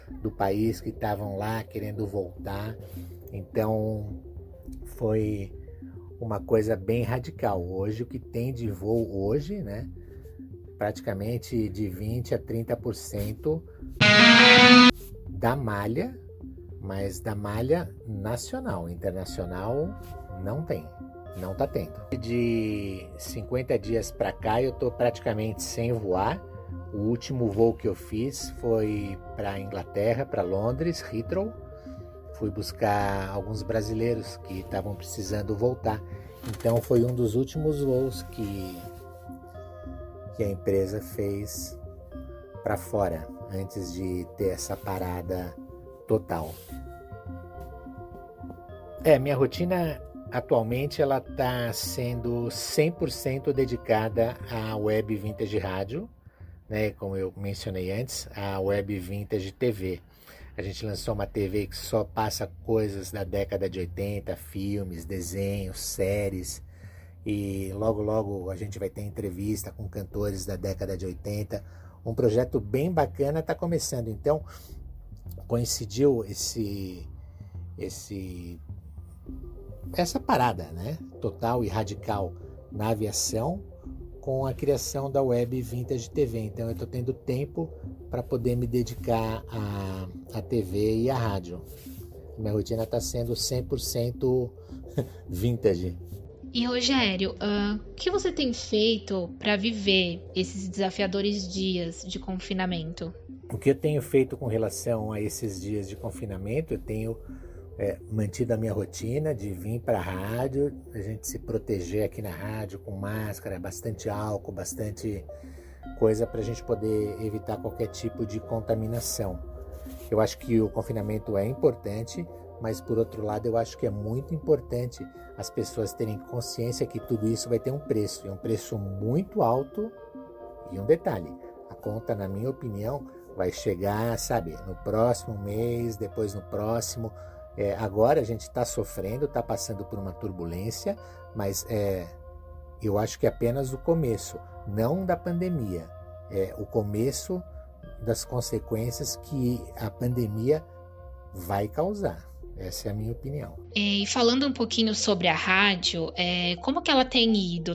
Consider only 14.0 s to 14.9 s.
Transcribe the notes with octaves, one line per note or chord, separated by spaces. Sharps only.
G#3
A#3
B3
B3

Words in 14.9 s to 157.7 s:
da malha, mas da malha nacional, internacional não tem não tá tendo. De 50 dias para cá eu tô praticamente sem voar. O último voo que eu fiz foi para Inglaterra, para Londres, Heathrow. Fui buscar alguns brasileiros que estavam precisando voltar. Então foi um dos últimos voos que que a empresa fez para fora antes de ter essa parada total. É, minha rotina Atualmente ela está sendo 100% dedicada à Web Vintage Rádio, né, como eu mencionei antes, a Web Vintage TV. A gente lançou uma TV que só passa coisas da década de 80, filmes, desenhos, séries. E logo logo a gente vai ter entrevista com cantores da década de 80. Um projeto bem bacana está começando. Então coincidiu esse esse essa parada né, total e radical na aviação com a criação da web Vintage TV. Então eu estou tendo tempo para poder me dedicar à, à TV e à rádio. Minha rotina está sendo 100% vintage. E Rogério, uh, o que você tem feito para viver esses desafiadores dias de confinamento? O que eu tenho feito com relação a esses dias de confinamento, eu tenho é, mantido a minha rotina de vir para a rádio, a gente se proteger aqui na rádio com máscara, bastante álcool, bastante coisa para a gente poder evitar qualquer tipo de contaminação. Eu acho que o confinamento é importante, mas por outro lado eu acho que é muito importante as pessoas terem consciência que tudo isso vai ter um preço, e um preço muito alto. E um detalhe, a conta, na minha opinião, vai chegar, sabe, no próximo mês, depois no próximo. É, agora a gente está sofrendo, está passando por uma turbulência, mas é, eu acho que é apenas o começo, não da pandemia, é o começo das consequências que a pandemia vai causar. Essa é a minha opinião. E falando um pouquinho sobre a rádio, é, como que ela tem ido?